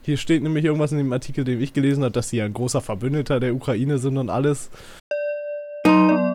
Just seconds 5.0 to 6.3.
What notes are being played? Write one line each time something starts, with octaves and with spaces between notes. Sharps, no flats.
D5
F#3 D#4 C6
B3 D5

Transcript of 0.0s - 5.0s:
Hier steht nämlich irgendwas in dem Artikel, den ich gelesen habe, dass sie ja ein großer Verbündeter der Ukraine sind und alles.